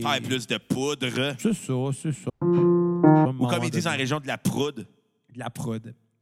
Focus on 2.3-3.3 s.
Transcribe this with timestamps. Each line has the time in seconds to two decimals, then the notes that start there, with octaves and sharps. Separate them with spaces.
2.42 F3
2.57 F3
3.04 D#3